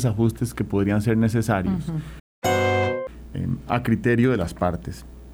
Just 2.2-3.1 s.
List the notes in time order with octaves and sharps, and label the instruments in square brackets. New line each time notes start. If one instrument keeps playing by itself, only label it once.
[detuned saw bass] G2 [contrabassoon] B2 [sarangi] C5 [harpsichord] F#5